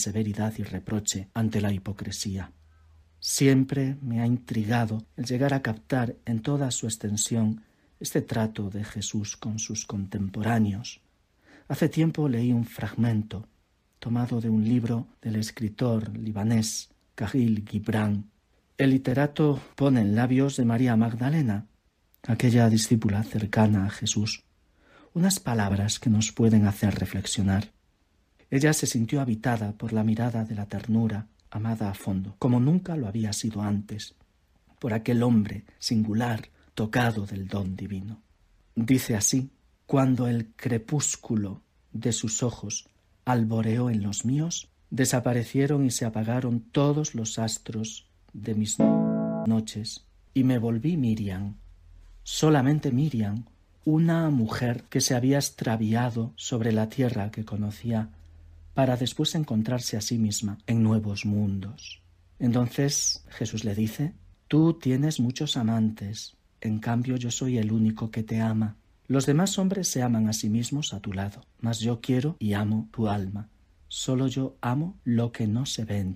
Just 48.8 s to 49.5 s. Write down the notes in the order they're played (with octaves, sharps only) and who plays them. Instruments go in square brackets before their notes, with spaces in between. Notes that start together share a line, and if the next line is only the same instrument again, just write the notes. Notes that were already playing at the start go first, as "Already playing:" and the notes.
Already playing: [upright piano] E3 A3 C#4